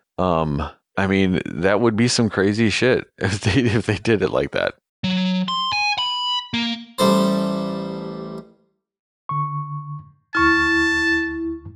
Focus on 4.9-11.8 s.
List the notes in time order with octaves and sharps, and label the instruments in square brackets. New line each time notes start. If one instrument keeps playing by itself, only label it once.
[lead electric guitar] F#3
C6
G#5
B5
A#3
[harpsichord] A1 G3 A4 C5
[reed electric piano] D3 C#6
[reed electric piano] D2 C#6 F6 [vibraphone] E4 [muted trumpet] A5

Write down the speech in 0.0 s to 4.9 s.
Um, I mean, that would be some crazy shit if they if they did it like that.